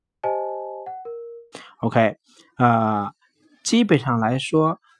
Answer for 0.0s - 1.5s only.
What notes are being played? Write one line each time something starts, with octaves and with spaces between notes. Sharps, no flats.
G4 C5 D#5 G#5 A5
F#5
A#4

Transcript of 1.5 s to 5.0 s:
OK，啊，基本上来说，